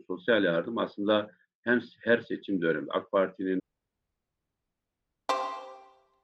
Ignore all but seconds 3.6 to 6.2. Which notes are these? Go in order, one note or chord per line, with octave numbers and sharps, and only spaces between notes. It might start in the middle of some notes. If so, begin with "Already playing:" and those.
G4 C5